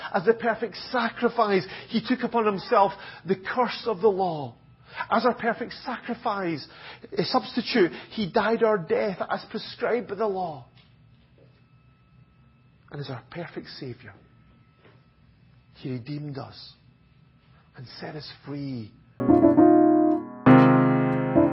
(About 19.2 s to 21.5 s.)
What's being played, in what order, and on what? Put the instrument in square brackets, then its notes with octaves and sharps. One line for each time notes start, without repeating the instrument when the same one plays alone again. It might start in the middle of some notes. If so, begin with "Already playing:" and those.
Already playing: [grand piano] B2 G#3 C#4
[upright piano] D#4 F4
D4 E4
D#4 F4
[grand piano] C3 D#3 G#3 C4 F4
[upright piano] D4 E4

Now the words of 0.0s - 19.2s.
As the perfect sacrifice, he took upon himself the curse of the law. As our perfect sacrifice, a substitute, he died our death as prescribed by the law. And as our perfect Saviour, he redeemed us and set us free